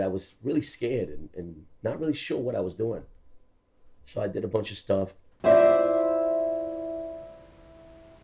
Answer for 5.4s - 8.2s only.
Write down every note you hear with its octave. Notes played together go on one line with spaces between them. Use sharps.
E4 F4 C5 D5 E5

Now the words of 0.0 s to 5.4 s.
I was really scared and, and not really sure what I was doing. So I did a bunch of stuff.